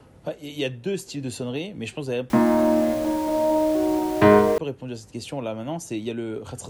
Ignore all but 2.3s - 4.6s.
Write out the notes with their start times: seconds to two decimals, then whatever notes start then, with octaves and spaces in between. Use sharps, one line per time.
2.33 A#2 D#4
2.57 C#5
2.80 D#4
3.04 D#4
3.28 D#4
3.50 D#4
3.75 F#4
3.98 D#4
4.21 G#2 A#4